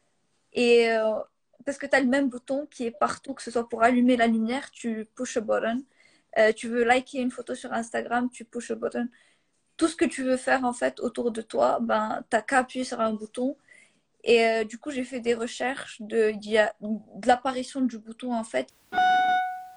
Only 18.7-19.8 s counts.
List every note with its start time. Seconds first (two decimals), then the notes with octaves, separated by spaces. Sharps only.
18.94 F#5